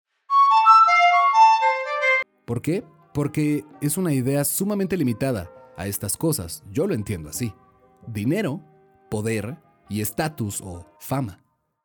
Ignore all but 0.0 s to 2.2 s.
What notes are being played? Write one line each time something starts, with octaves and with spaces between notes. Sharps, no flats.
C#6
A5
E6
F5
C#6
A5
C5
D5
C5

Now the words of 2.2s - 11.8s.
¿Por qué? Porque es una idea sumamente limitada a estas cosas, yo lo entiendo así. Dinero, poder y estatus o fama.